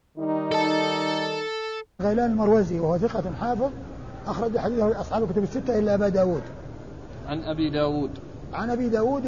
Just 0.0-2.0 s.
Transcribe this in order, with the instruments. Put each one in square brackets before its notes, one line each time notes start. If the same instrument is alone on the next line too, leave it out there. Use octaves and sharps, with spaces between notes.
[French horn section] D#3 G3 D#4
[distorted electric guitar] A4 A5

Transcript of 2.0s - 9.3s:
غيلان المروزي وهو ثقة حافظ أخرج حديثه أصحاب الكتب الستة إلا أبا داود. عن أبي داود. عن أبي داود